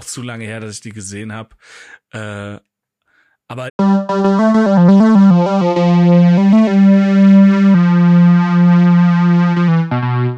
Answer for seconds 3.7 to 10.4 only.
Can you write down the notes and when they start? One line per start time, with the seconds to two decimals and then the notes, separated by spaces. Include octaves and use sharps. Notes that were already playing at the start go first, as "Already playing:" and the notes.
3.79 G3
4.09 G3
4.24 G3
4.39 A3
4.54 A3
4.66 G3
4.77 F3
4.88 G3
5.00 A3
5.15 G3
5.30 F3
5.46 G3
5.61 F3
5.76 F3
6.37 G3
6.53 A3
6.67 G3
7.74 F3
9.56 F3
9.68 E3
9.91 B2
10.02 B2